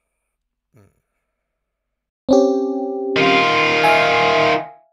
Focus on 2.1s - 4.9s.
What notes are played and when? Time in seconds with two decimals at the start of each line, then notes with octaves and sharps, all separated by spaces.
2.29 C4 C#4 G4
3.16 D#3 F4
3.84 E5 F5 G#5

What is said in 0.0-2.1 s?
Mm.